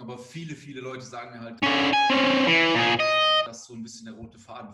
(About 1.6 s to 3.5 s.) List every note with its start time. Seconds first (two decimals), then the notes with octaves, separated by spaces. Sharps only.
1.63 D3 C#4
1.93 G#5
2.10 C4 C#4
2.47 E3
2.75 A#2 G#4
3.00 D#5